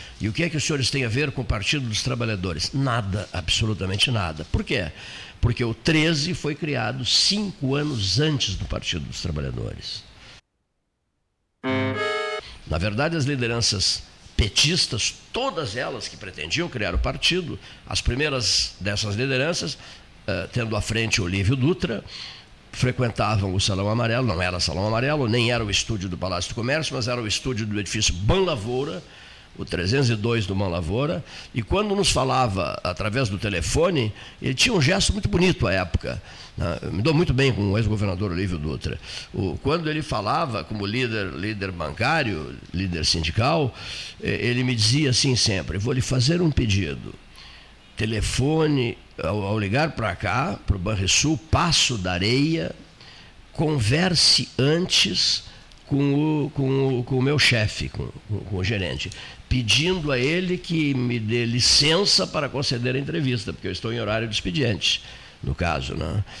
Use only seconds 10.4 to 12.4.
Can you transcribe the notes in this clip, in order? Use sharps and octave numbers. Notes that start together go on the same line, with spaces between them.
G#2 C3
G#4 A4 D#5 F#5